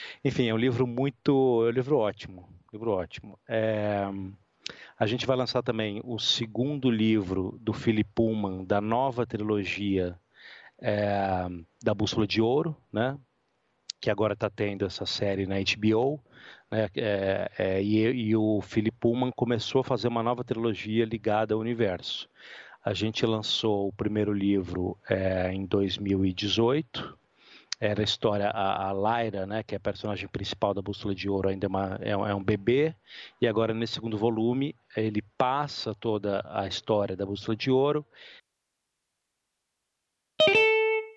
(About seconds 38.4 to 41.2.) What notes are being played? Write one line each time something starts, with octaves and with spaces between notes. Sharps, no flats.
D#5
G4
A4